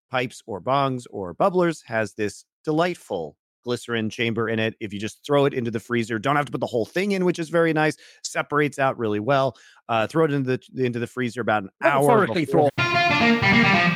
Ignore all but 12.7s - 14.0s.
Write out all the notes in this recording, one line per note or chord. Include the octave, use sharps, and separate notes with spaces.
F4
F4
D4
A#3
G3
A#3
G3
F3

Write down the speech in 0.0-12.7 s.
pipes or bongs or bubblers has this delightful glycerin chamber in it. If you just throw it into the freezer, don't have to put the whole thing in, which is very nice. Separates out really well. Uh, throw it into the into the freezer about an hour. throw,